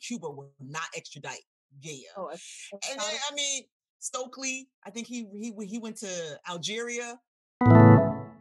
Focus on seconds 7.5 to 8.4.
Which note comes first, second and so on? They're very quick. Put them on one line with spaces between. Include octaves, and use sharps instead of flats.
B3 A2 E3 A3 C#3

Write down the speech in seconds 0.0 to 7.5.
Cuba will not extradite. Yeah. Oh, and then, I mean, Stokely. I think he he he went to Algeria.